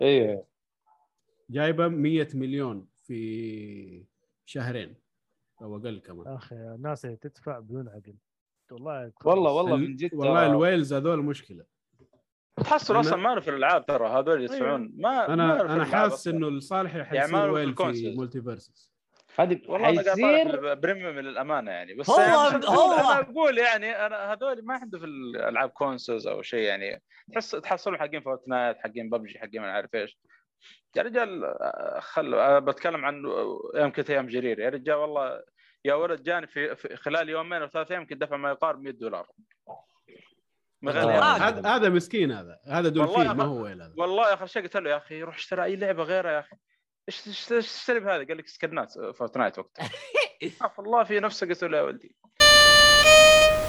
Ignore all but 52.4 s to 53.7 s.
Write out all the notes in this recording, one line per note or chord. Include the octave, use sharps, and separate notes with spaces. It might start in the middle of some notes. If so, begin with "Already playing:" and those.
Already playing: D5
D#5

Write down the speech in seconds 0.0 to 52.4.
أيوه جايبة 100 مليون في شهرين أو أقل كمان. يا أخي الناس اللي تدفع بدون عقل. والله والله والله ال- من جد والله ال whales هذول مشكلة. تحصل أنا- أصلا ما له في الألعاب ترى هذول يدفعون. ما ما أنا في أنا حاسس. إنه الصالح حيصير يعني ما في whale في. MultiVersus هذه والله حيصير premium للأمانة يعني. بس هو- يعني هو- أنا أقول يعني أنا هذول ما عنده في الألعاب consoles أو شيء يعني. تحس تحصلوا حقين Fortnite حقين ببجي حقين ما عارف إيش. يا رجال آه، خل آه، بتكلم عن يوم كنت أيام جرير. يا رجال والله يا ولد جاني في, في خلال يومين أو ثلاث أيام كنت دفع ما يقارب 100 دولار من غير آه. يعني. هذا هذا مسكين هذا. هذا دولفين والله ما هو whale هذا. والله آخر شيء قلت له يا أخي روح اشتري أي لعبة غيرها يا أخي. إيش تشتري بهذا؟ قال لك skin ات Fortnite وقتها. عفوا الله في نفسه قلت له يا ولدي